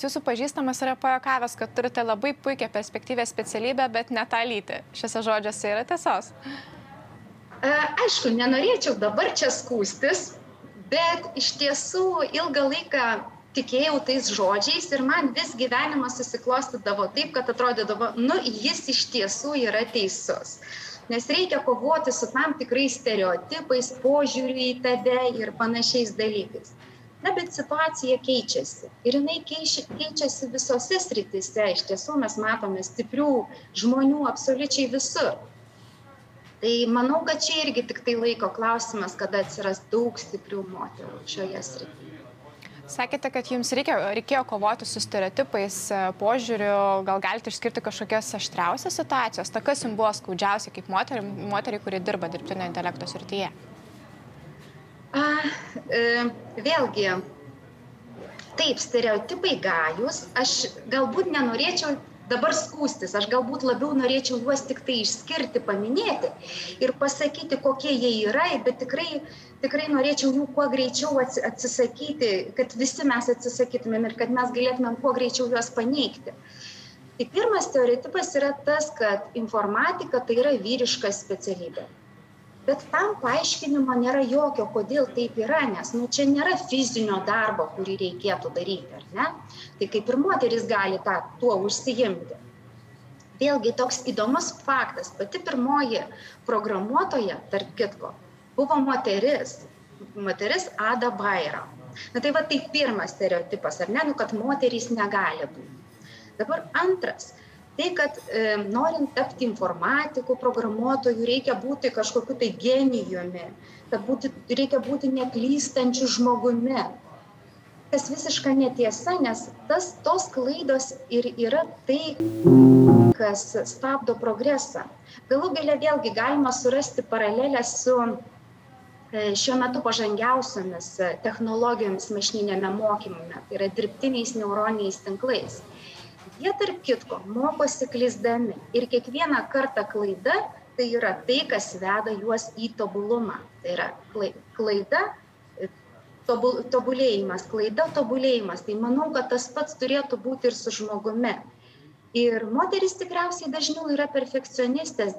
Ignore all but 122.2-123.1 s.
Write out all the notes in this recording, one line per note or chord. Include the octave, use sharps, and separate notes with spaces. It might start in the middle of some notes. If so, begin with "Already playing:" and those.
Already playing: A2
C3 F3
A#2 F3